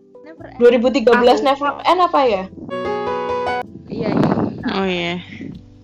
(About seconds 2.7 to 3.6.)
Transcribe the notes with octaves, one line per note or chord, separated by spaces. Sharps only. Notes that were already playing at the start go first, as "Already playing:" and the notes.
Already playing: B2 F#3 B3 C#5
G#4
B4
B4
F#5